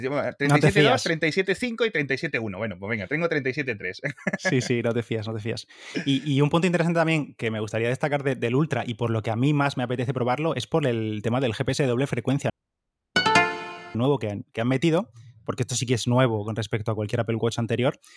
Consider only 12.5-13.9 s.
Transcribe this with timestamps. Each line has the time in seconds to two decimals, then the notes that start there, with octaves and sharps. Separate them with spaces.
13.16 F#5
13.26 A4
13.35 F4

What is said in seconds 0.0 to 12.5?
37.2, 37.5 y 37.1. Bueno, pues venga, tengo 37.3. sí, sí, no te fías, no te fías. Y, un punto interesante también que me gustaría destacar del Ultra y por lo que a mí más me apetece probarlo es por el tema del GPS de doble frecuencia